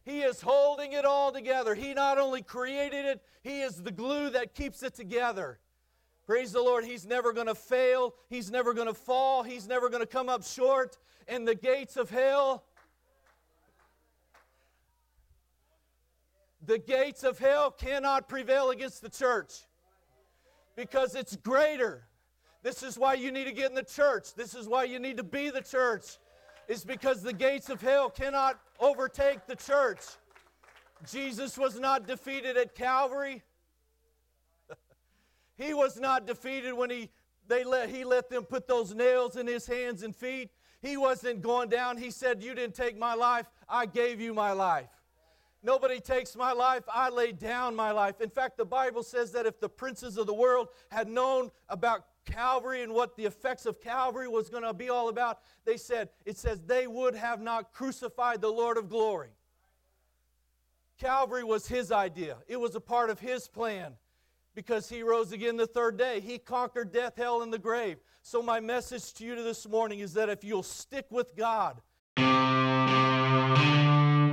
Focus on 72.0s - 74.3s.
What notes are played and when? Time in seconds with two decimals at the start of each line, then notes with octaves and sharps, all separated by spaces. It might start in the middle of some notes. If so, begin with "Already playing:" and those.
72.18 C3
72.87 C3
73.55 D3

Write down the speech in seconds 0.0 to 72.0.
He is holding it all together. He not only created it, He is the glue that keeps it together. Praise the Lord. He's never going to fail. He's never going to fall. He's never going to come up short. And the gates of hell, the gates of hell cannot prevail against the church because it's greater. This is why you need to get in the church. This is why you need to be the church. It's because the gates of hell cannot overtake the church. Jesus was not defeated at Calvary. He was not defeated when he, they let, he let them put those nails in his hands and feet. He wasn't going down. He said, You didn't take my life, I gave you my life. Nobody takes my life, I lay down my life. In fact, the Bible says that if the princes of the world had known about Calvary and what the effects of Calvary was going to be all about, they said, it says, they would have not crucified the Lord of glory. Calvary was his idea, it was a part of his plan because he rose again the third day. He conquered death, hell, and the grave. So, my message to you this morning is that if you'll stick with God,